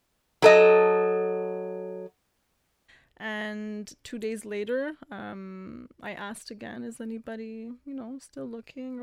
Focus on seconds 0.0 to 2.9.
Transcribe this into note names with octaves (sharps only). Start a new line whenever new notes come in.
F#3 A4 D#5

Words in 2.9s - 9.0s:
And two days later, um, I asked again, "Is anybody, you know, still looking or